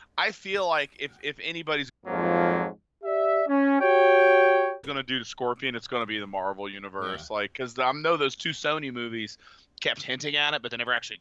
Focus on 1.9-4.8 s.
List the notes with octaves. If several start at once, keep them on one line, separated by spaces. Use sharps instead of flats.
F2 G#2 F3 F#3 A#3
G4 D5 E5
C#4
F#4 G4 C#5 G5